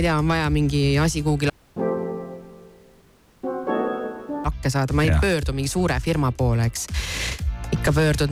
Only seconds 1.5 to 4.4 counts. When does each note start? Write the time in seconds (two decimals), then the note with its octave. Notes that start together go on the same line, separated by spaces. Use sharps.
1.76 F3 A3 C4 G4
3.43 C4 F#4
3.67 A3 B3 D#4 F#4 A4 C#5
4.29 D4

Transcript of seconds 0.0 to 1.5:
ei tea, on vaja mingi asi kuhugi